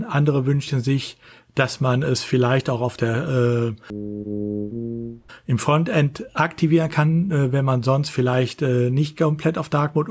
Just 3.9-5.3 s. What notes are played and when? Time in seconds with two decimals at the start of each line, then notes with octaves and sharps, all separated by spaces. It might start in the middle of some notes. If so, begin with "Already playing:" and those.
Already playing: G#2
4.25 G#2
4.71 A#2